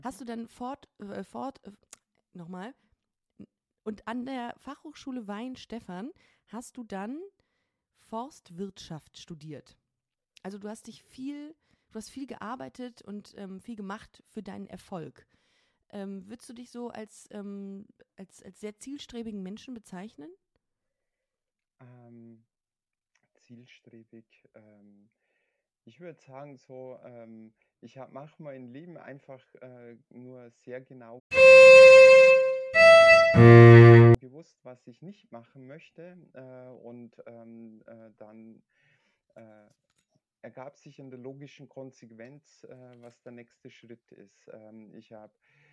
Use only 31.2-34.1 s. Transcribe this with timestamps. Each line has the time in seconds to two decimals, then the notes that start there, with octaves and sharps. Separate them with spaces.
31.35 C5
32.75 E5
33.35 A#2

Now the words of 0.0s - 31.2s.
hast du dann fort, äh, fort, äh, nochmal, und an der Fachhochschule Weihenstephan hast du dann Forstwirtschaft studiert. Also du hast dich viel, du hast viel gearbeitet und ähm, viel gemacht für deinen Erfolg. Ähm, würdest du dich so als, ähm, als, als sehr zielstrebigen Menschen bezeichnen? Ähm, zielstrebig. Ähm, ich würde sagen, so, ähm, ich habe manchmal im Leben einfach äh, nur sehr genau